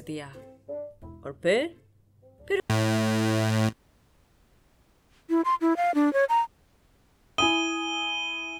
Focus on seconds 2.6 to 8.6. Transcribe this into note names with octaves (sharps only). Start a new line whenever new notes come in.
A2
E4
C6
E4
F5
D4
C#5
A#5
E4 G#5 D#6 D#7 G7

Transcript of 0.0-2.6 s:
दिया। और फिर? फिर